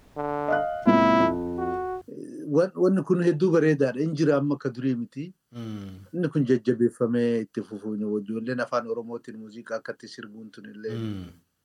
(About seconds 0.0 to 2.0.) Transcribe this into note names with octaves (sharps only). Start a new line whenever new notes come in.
D3
D#5 F5 F#6
C#2 A#2 C4 E4
F2
F#4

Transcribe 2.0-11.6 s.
Wanni kun hedduu bareedaadha hin jira amma akka durii miti inni kun jajjabeeffamee itti fufuun ijoolleen afaan oromootiin muuziqaa akkatti sirbuun tun illee.